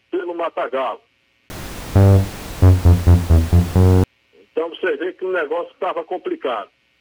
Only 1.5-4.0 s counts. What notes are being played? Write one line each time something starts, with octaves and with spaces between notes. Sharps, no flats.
G2
F#2
F2
F2
E2
F2
F#2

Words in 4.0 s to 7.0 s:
Então você vê que o negócio estava complicado.